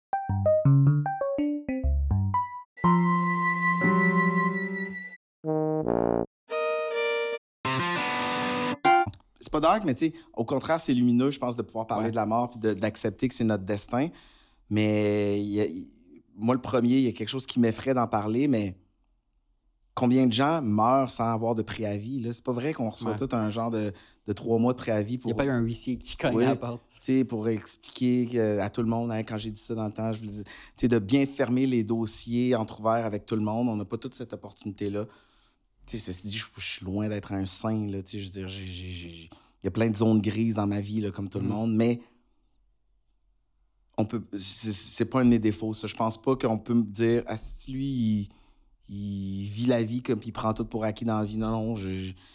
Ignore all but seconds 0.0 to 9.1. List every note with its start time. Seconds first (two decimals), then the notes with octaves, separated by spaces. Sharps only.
0.13 G5
0.29 G2
0.46 D#5
0.65 C#3
0.87 D3
1.06 G5
1.21 C#5
1.38 D4
1.69 C4
1.84 C#2
2.11 G2
2.34 B5
2.84 F3 A#5 C6 B6
3.81 F#3 G3
5.45 D#3
5.83 A#1
6.48 A#4 D#5
6.90 A#4 D5
7.66 C3
7.80 F3
7.96 B3 D4
8.85 F4 G5